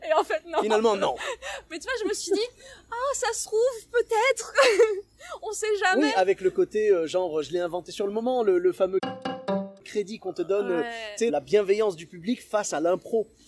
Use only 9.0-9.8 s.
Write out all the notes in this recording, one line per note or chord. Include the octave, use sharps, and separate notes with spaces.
C4
C4
G3